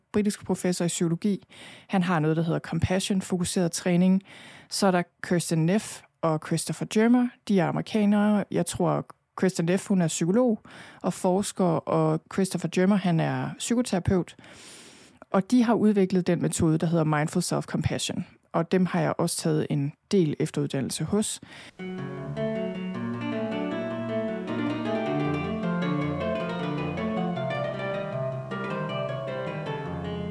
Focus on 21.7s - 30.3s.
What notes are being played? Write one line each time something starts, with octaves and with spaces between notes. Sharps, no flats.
F#3
C#3
D2
A3
F#3
F#3
A#2
A#2
D4
A3 C#4
F#3 D4
A#2 E4
A#2
A3
F#3
A#2 D#4
D4
A#2 D#4
A3 G#4
G4
D3 F#4
G4
F2
G4
A3
F3 C5
D3 C#5
F2 C#5
A3 C5
F3 B4
A#4
D3 B4
F2 B4
A3 C#5
F3 F#5
C3 F5
C2 D5
D#5
G3
D5
D#3 D#5
C3
C2
G3 A#4
B4
D#3 C5
C3 D5
C2 C#5
G3 C5
D#3 B4
C#3 A4
F2
G#3